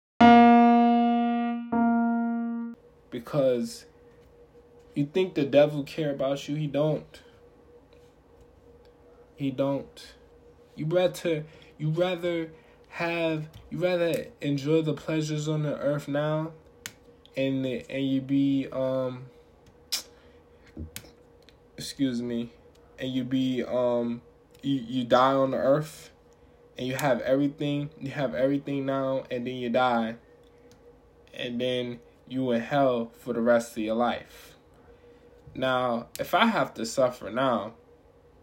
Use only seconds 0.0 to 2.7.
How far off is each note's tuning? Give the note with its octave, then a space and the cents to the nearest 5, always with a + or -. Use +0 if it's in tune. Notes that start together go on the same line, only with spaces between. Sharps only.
A#3 +25
A#3 +0